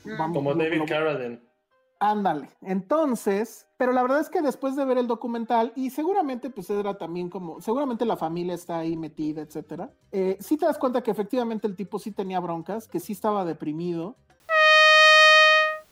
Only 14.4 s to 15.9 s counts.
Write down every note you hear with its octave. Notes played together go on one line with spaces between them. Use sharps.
D#5